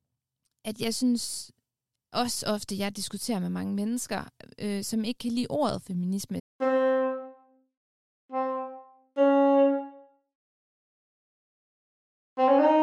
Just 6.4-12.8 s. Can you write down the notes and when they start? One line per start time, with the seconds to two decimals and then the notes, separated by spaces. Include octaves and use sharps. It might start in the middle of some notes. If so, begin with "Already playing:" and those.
6.61 C4
8.32 C4
9.17 C#4
12.38 C4
12.48 C#4
12.59 D#4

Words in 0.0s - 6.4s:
at jeg synes også ofte, jeg diskuterer med mange mennesker, øh, som ikke kan lide ordet feminisme.